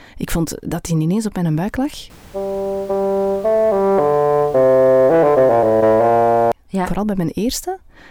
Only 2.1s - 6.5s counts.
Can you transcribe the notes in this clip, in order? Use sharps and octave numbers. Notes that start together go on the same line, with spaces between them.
G3
G3
A3
G3
D3
C3
E3
D3
C3
A#2
A2
A2
A#2